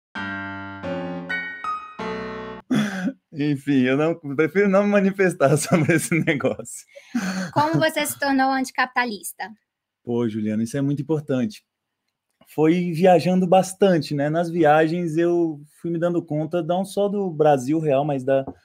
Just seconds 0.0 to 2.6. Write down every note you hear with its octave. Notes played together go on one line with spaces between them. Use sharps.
G2 G6
F2 C#4
F#6 A#6 C#7
D#6
B1 A3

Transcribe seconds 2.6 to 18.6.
Enfim, eu não prefiro não me manifestar sobre esse negócio. Como você se tornou anticapitalista? Pô, Juliana, isso é muito importante. Foi viajando bastante, né? Nas viagens eu fui me dando conta não só do Brasil real, mas da